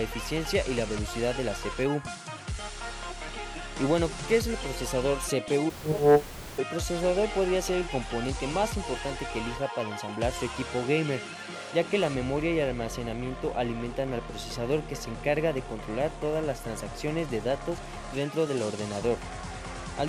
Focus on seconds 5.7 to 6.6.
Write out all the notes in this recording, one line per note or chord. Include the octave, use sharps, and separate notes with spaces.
D#3
G#3
D3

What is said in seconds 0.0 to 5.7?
eficiencia y la velocidad de la CPU. Y bueno, ¿qué es el procesador CPU?